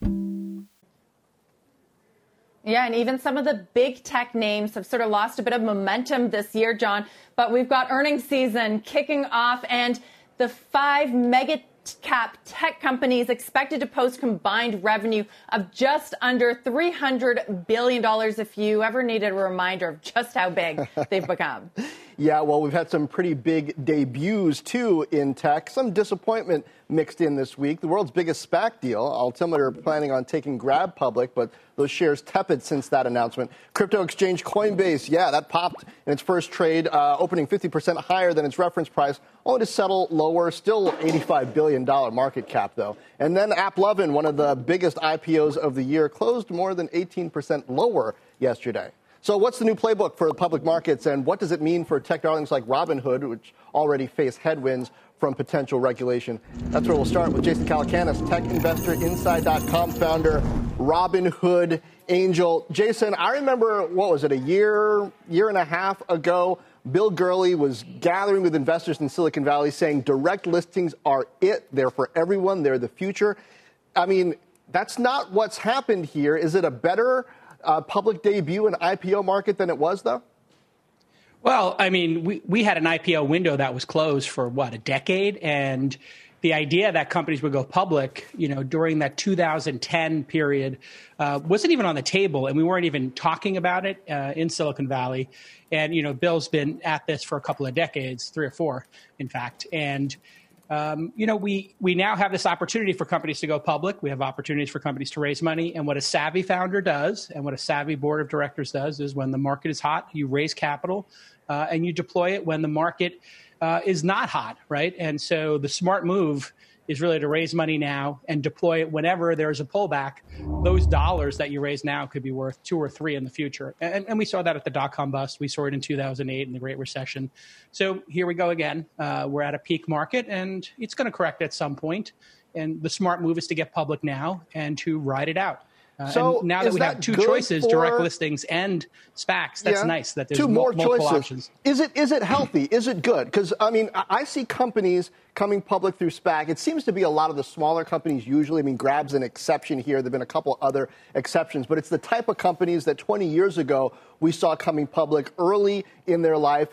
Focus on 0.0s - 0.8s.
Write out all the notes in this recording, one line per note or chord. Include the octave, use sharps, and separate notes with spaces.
G3 E4